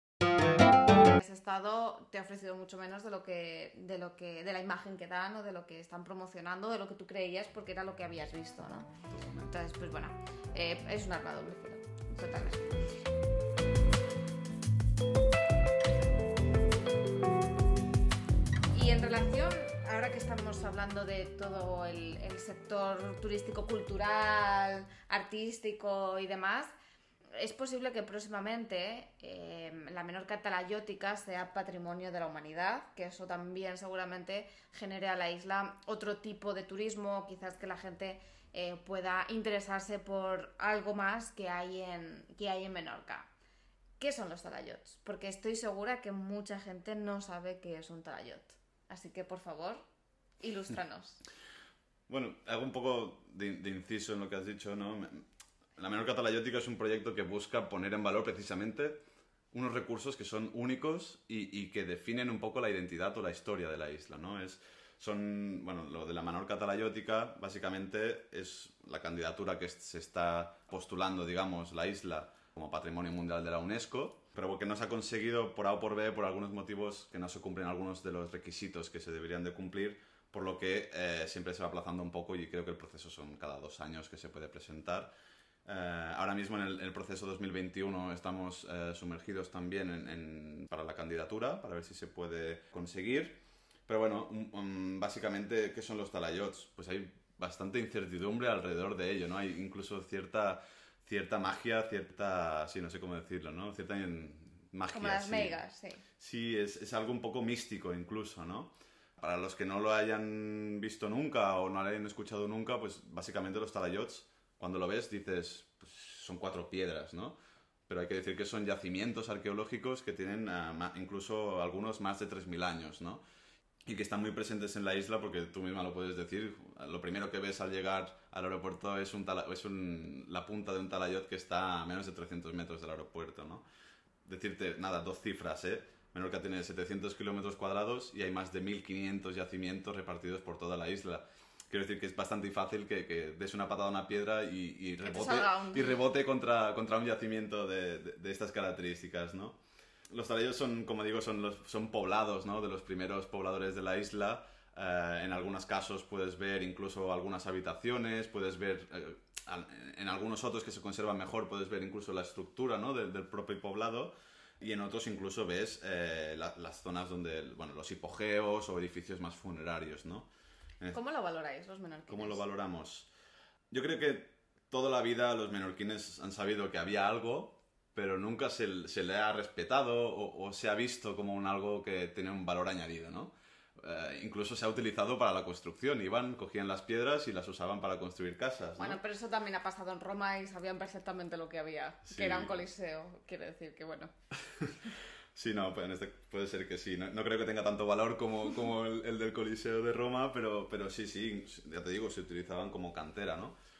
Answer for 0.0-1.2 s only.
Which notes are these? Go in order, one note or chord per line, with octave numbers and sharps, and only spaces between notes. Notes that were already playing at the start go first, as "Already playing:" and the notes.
F3
D#3 E3
A#3 C4 E4
C4
D#2 G3 A3
F#2 F3 C#4